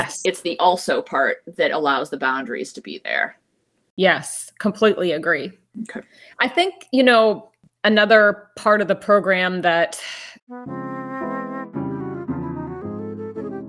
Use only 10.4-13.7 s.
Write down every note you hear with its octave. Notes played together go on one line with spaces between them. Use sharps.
B3
C#3 F3 G#3 C4
E3 G#3 B3 E4
F2 C#3 E3 G3 C#4
G4
F#4
F4
E2 C#3 F3 F4
E4
D#4
F#4
G#2 F3 G#3 C4 G#4
A4
A4
F2 C3 E3 G#3 C#4 A4
G#4
G4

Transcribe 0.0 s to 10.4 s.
it's, it's the also part that allows the boundaries to be there. Yes completely agree. Okay. I think you know another part of the program that